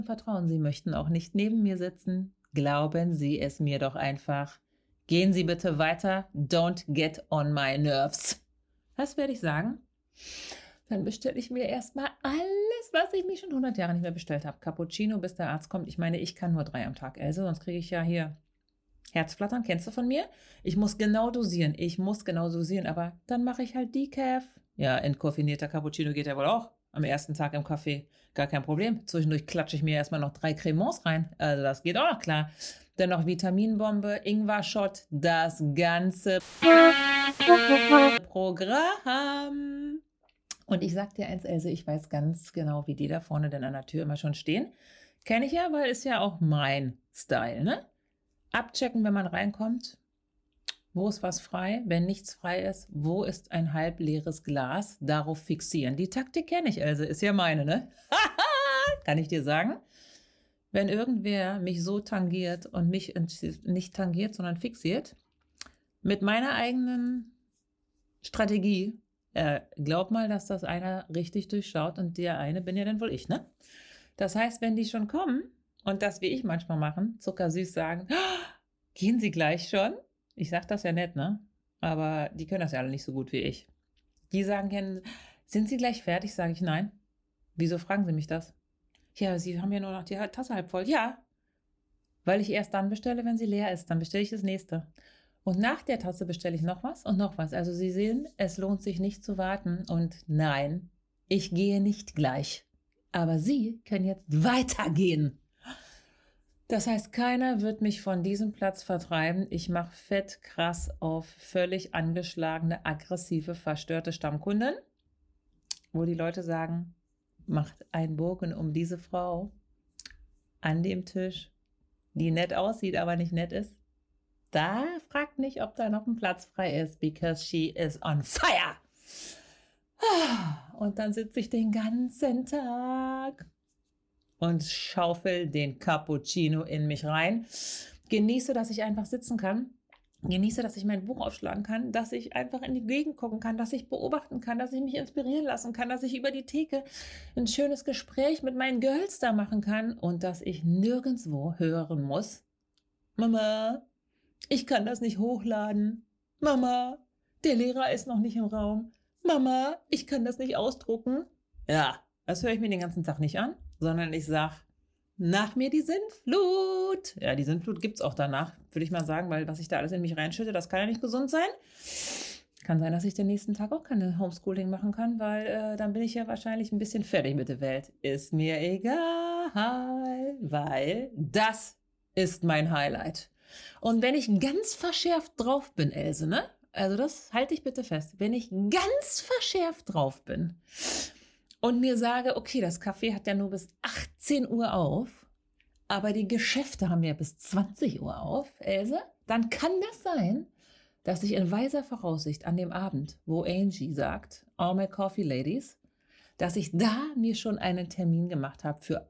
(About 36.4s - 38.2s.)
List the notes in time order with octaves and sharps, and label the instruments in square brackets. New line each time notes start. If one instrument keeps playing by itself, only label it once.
[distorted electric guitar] C#4 [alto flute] E4
[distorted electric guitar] A#3
C#4
C#4
[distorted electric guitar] A#3 [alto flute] F4
[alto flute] C#4
D4
C#4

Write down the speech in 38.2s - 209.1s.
Programm. Und ich sag dir eins, Else, ich weiß ganz genau, wie die da vorne denn an der Tür immer schon stehen. Kenne ich ja, weil ist ja auch mein Style, ne? Abchecken, wenn man reinkommt. Wo ist was frei? Wenn nichts frei ist, wo ist ein halb leeres Glas? Darauf fixieren. Die Taktik kenne ich, Else. Ist ja meine, ne? Kann ich dir sagen. Wenn irgendwer mich so tangiert und mich nicht tangiert, sondern fixiert, mit meiner eigenen Strategie, äh, glaub mal, dass das einer richtig durchschaut und der eine bin ja dann wohl ich, ne? Das heißt, wenn die schon kommen und das wie ich manchmal machen, zuckersüß sagen, oh, gehen sie gleich schon? Ich sag das ja nett, ne? Aber die können das ja alle nicht so gut wie ich. Die sagen sind Sie gleich fertig? Sage ich nein. Wieso fragen Sie mich das? Ja, Sie haben ja nur noch die Tasse halb voll. Ja. Weil ich erst dann bestelle, wenn sie leer ist. Dann bestelle ich das nächste. Und nach der Tasse bestelle ich noch was und noch was. Also Sie sehen, es lohnt sich nicht zu warten. Und nein, ich gehe nicht gleich. Aber Sie können jetzt weitergehen. Das heißt, keiner wird mich von diesem Platz vertreiben. Ich mache fett krass auf völlig angeschlagene, aggressive, verstörte Stammkunden, wo die Leute sagen, macht einen Bogen um diese Frau an dem Tisch, die nett aussieht, aber nicht nett ist. Da fragt nicht, ob da noch ein Platz frei ist, because she is on fire. Und dann sitze ich den ganzen Tag und schaufel den Cappuccino in mich rein. Genieße, dass ich einfach sitzen kann. Genieße, dass ich mein Buch aufschlagen kann, dass ich einfach in die Gegend gucken kann, dass ich beobachten kann, dass ich mich inspirieren lassen kann, dass ich über die Theke ein schönes Gespräch mit meinen Girls da machen kann und dass ich nirgendswo hören muss. Mama, ich kann das nicht hochladen. Mama, der Lehrer ist noch nicht im Raum. Mama, ich kann das nicht ausdrucken. Ja, das höre ich mir den ganzen Tag nicht an sondern ich sag, nach mir die Sintflut. Ja, die Sintflut gibt's auch danach, würde ich mal sagen, weil was ich da alles in mich reinschütte, das kann ja nicht gesund sein. Kann sein, dass ich den nächsten Tag auch keine Homeschooling machen kann, weil äh, dann bin ich ja wahrscheinlich ein bisschen fertig mit der Welt. Ist mir egal, weil das ist mein Highlight. Und wenn ich ganz verschärft drauf bin, Else, ne? Also das halte ich bitte fest. Wenn ich ganz verschärft drauf bin, und mir sage, okay, das Café hat ja nur bis 18 Uhr auf, aber die Geschäfte haben ja bis 20 Uhr auf, Else, dann kann das sein, dass ich in weiser Voraussicht an dem Abend, wo Angie sagt, all my coffee ladies, dass ich da mir schon einen Termin gemacht habe für